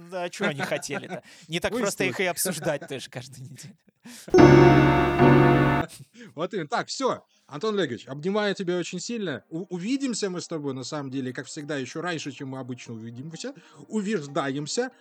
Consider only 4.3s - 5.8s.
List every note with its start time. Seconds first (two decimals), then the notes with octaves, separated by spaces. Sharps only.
4.34 F#4
4.38 C#2 B2 F#3 B3 D4 D#4 F4
5.19 C#2 B2 F#3 B3 D4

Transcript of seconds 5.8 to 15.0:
Вот именно. Так, все. Антон Олегович, обнимаю тебя очень сильно. У- увидимся мы с тобой, на самом деле, как всегда, еще раньше, чем мы обычно увидимся. Увиждаемся.